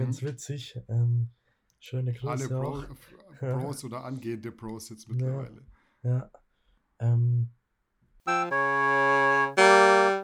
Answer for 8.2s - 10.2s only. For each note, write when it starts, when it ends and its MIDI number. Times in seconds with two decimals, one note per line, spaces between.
8.27 8.47 53
8.27 8.42 79
8.27 8.42 88
8.51 9.48 49
8.51 9.44 73
9.58 10.18 55
9.58 10.08 58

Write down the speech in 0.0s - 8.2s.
ganz witzig. Ähm, schöne Grüße Alle Pro, Pros oder angehende Pros jetzt mittlerweile. Ja. ja. Ähm,